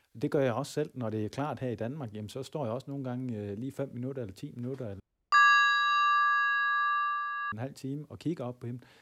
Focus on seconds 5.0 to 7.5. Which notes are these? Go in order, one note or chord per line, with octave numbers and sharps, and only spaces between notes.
D6 G#6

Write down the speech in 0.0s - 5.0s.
Det gør jeg også selv, når det er klart her i Danmark. Jamen, så står jeg også nogle gange øh, lige 5 minutter, eller 10 minutter, eller